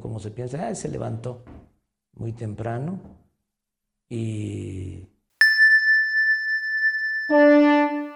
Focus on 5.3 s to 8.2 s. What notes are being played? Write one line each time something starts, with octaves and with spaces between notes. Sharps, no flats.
A6
D4